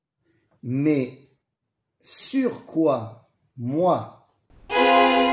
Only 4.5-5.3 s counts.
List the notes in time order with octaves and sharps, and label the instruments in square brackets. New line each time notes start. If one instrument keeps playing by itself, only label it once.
[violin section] C4 F4 G#4 B4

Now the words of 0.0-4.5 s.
Mais sur quoi, moi,